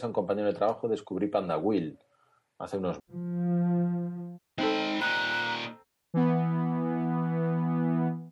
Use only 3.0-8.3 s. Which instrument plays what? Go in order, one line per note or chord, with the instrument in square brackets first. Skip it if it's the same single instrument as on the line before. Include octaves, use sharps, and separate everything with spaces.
[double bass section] F3
[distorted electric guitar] G#3 B5 [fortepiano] C4 A4 [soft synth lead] D#4
[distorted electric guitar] A#2 D#4 [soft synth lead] A#5 [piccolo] F#6
[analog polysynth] E3 B3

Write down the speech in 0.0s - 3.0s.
a un compañero de trabajo, descubrí PandaWheel hace unos